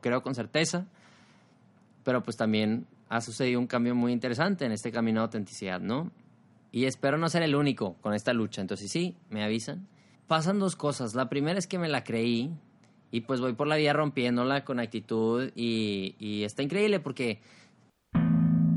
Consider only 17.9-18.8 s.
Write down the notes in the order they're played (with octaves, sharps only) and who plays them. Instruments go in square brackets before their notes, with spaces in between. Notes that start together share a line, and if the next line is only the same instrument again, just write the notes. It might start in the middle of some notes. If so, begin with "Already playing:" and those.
[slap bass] E3 F3 A3 B3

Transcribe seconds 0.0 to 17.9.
creo con certeza, pero pues también ha sucedido un cambio muy interesante en este camino de autenticidad, ¿no? Y espero no ser el único con esta lucha, entonces sí, me avisan. Pasan dos cosas, la primera es que me la creí y pues voy por la vida rompiéndola con actitud y, y está increíble porque